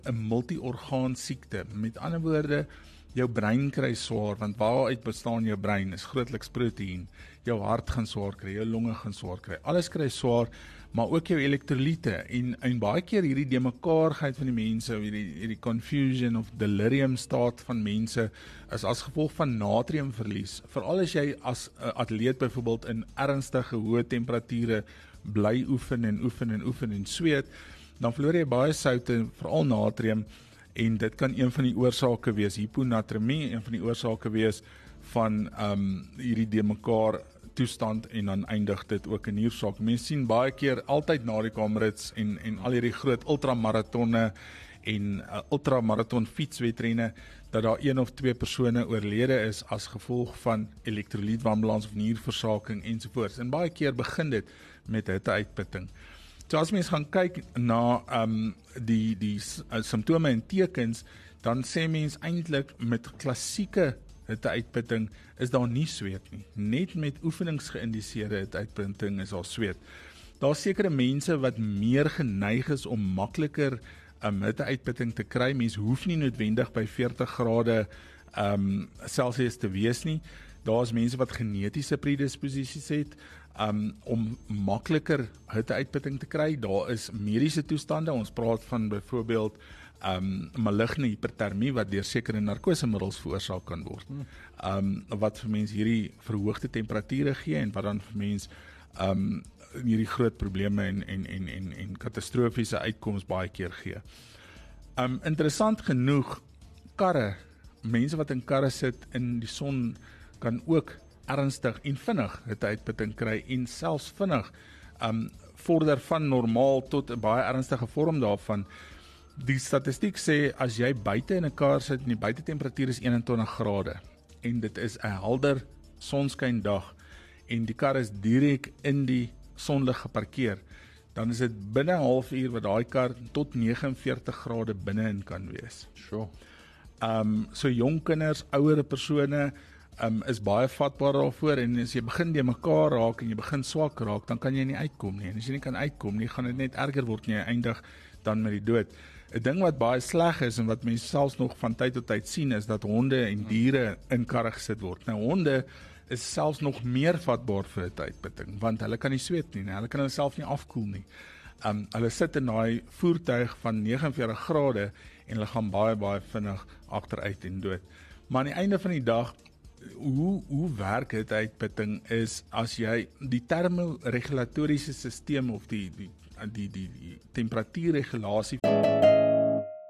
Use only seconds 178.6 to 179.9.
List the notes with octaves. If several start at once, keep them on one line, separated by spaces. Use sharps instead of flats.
A2 E3 G#3 C#4 D5 E5
D5 E5
D#5 F5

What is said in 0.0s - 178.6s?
'n multiorgaan siekte. Met ander woorde, jou brein kry swaar want waaruit bestaan jou brein is grootliks proteïen. Jou hart gaan swaar kry, jou longe gaan swaar kry. Alles kry swaar, maar ook jou elektrolyte en en baie keer hierdie de mekaarheid van die mense, hierdie hierdie confusion of delirium staat van mense is as gevolg van natriumverlies. Veral as jy as 'n atleet byvoorbeeld in ernstige hoë temperature bly oefen en oefen en oefen en sweet, dan verloor jy baie soutte, veral natrium en dit kan een van die oorsake wees hiponatremie een van die oorsake wees van ehm um, hierdie de mekaar toestand en dan eindig dit ook in niersaak. Mense sien baie keer altyd na die kamerits en en al hierdie groot ultramaratonne en uh, ultramaraton fietswedrenne dat daar een of twee persone oorlede is as gevolg van elektrolytwanbalans of nierversaking ensovoorts. En baie keer begin dit met hitteuitputting. So as mens gaan kyk na ehm um, die die uh, simptome en tekens, dan sê mens eintlik met klassieke hitteuitputting is daar nie sweet nie. Net met oefenings geïndiseerde hitteuitputting is daar sweet. Daar's sekere mense wat meer geneig is om makliker 'n um, hitteuitputting te kry. Mens hoef nie noodwendig by 40 grade ehm um, Celsius te wees nie. Daar's mense wat genetiese predisposisies het um, om makliker hitteuitputting te kry. Daar is mediese toestande. Ons praat van byvoorbeeld um maligne hipertermie wat deur sekere narkosemiddels veroorsaak kan word. Um wat vir mense hierdie verhoogde temperature gee en wat dan vir mense um hierdie groot probleme en en en en en katastrofiese uitkomste baie keer gee. Um interessant genoeg karre mense wat in karre sit in die son kan ook ernstig en vinnig dit uitputting kry en selfs vinnig um vorder van normaal tot 'n baie ernstige vorm daarvan. Die statistiek sê as jy buite in 'n kar sit en die buitetemperatuur is 21 grade en dit is 'n helder sonskyn dag en die kar is direk in die sonlig geparkeer, dan is dit binne 'n halfuur wat daai kar tot 49 grade binne-in kan wees. Sjoe. Um so jong kinders, ouer persone um is baie vatbaar daarvoor en as jy begin die mekaar raak en jy begin swak raak, dan kan jy nie uitkom nie. En as jy nie kan uitkom nie, gaan dit net erger word en jy eindig dan met die dood. 'n Ding wat baie sleg is en wat mense selfs nog van tyd tot tyd sien is dat honde en diere in karre gesit word. Nou honde is selfs nog meer vatbaar vir 'n tydputting want hulle kan nie sweet nie, nie. hulle kan hulle self nie afkoel nie. Um hulle sit in daai voertuig van 49 grade en hulle gaan baie baie vinnig agteruit en dood. Maar aan die einde van die dag hoe hoe werk dit uitputting is as jy die termoregulatoriese stelsel of die die die die, die temperatuurregulasie